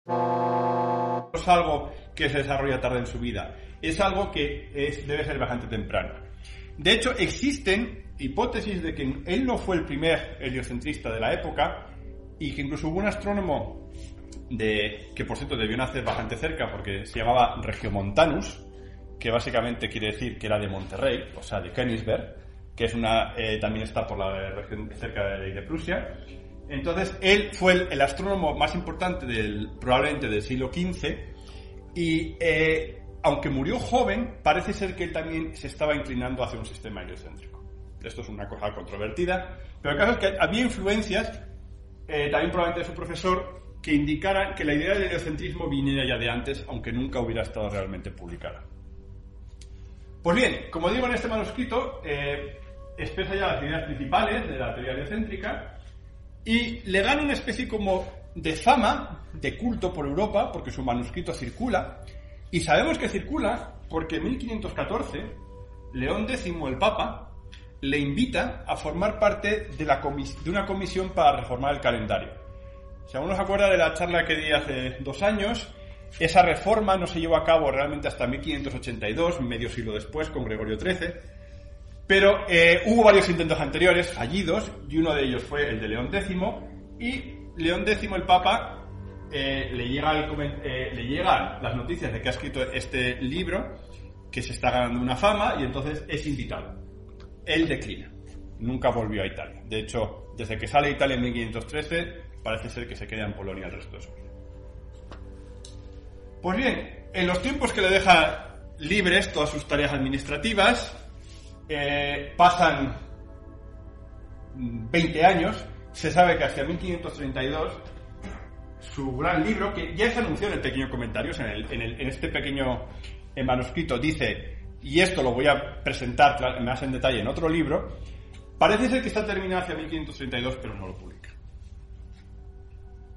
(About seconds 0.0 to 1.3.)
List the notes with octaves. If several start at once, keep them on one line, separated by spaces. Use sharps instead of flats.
B2 F3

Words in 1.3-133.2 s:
es algo que se desarrolla tarde en su vida, es algo que es- debe ser bastante temprano. De hecho, existen hipótesis de que él no fue el primer heliocentrista de la época y que incluso hubo un astrónomo de, que por cierto debió nacer bastante cerca porque se llamaba Regiomontanus, que básicamente quiere decir que era de Monterrey, o sea, de Königsberg, que es una, eh, también está por la región cerca de, Prusia. Entonces, él fue el, astrónomo más importante probablemente del siglo XV, y eh, aunque murió joven, parece ser que él también se estaba inclinando hacia un sistema heliocéntrico. Esto es una cosa controvertida, pero el caso es que había influencias, eh, también probablemente de su profesor, que indicaran que la idea del heliocentrismo viniera ya de antes, aunque nunca hubiera estado realmente publicada. Pues bien, como digo en este manuscrito, eh, expresa ya las ideas principales de la teoría heliocéntrica y le dan una especie como de fama, de culto por Europa, porque su manuscrito circula, y sabemos que circula porque en 1514 León X, el Papa, le invita a formar parte de, una comisión para reformar el calendario. Si aún nos acuerda de la charla que di hace dos años, esa reforma no se llevó a cabo realmente hasta 1582, medio siglo después, con Gregorio XIII, pero eh, hubo varios intentos anteriores, fallidos, y uno de ellos fue el de León X, y León X, el Papa, eh, le, llega eh, le llegan las noticias de que ha escrito este libro, que se está ganando una fama, y entonces es invitado. Él declina. Nunca volvió a Italia. De hecho, desde que sale a Italia en 1513, parece ser que se queda en Polonia el resto de su vida. Pues bien, en los tiempos que le deja libres todas sus tareas administrativas, eh, pasan mm, 20 años, se sabe que hacia 1532 su gran libro, que ya se anunció en el pequeño comentario, en, este pequeño eh, manuscrito, dice, y esto lo voy a presentar más en detalle en otro libro, parece ser que está terminado hacia 1532, pero no lo publica.